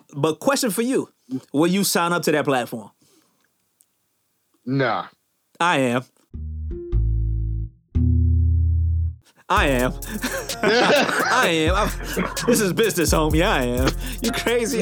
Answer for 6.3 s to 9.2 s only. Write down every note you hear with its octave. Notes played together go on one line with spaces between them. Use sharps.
D#2
F4
A1
E2 A#2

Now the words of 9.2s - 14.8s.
I am. I am. I'm- this is business, homie. I am. You crazy?